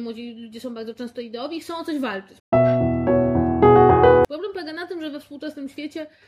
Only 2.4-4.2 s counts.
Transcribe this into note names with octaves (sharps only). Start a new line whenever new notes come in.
B2 E5
E2
B2 C#5
E2
B2 G#4
F#4
E2 G#4
B4